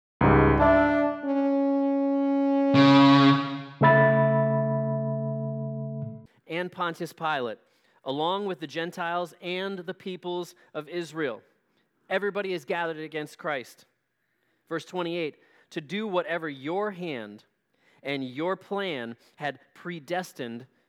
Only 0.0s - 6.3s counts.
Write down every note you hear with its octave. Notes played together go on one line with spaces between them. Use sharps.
C#2 G#2 G3
D4 D5 E5 A5
C#4
C#3
C#3 A3 A4 E5 B5 A6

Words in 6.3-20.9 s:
and Pontius Pilate, along with the Gentiles and the peoples of Israel. Everybody is gathered against Christ. Verse 28 to do whatever your hand and your plan had predestined